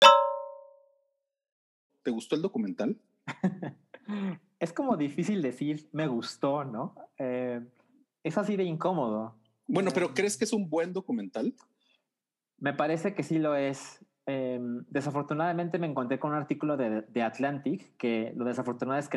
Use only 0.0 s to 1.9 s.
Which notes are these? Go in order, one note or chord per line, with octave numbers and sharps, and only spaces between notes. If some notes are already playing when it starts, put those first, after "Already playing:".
C#5 D5 A#5 C6 E6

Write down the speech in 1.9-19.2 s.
¿Te gustó el documental? Es como difícil decir me gustó, ¿no? Eh, es así de incómodo. Bueno, pero ¿crees que es un buen documental? Me parece que sí lo es. Eh, desafortunadamente me encontré con un artículo de, de Atlantic que lo desafortunado es que